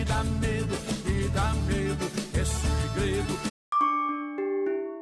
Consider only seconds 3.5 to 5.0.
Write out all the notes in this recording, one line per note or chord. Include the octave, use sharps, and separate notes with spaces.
D6
D4 C#6
D4
G4
E4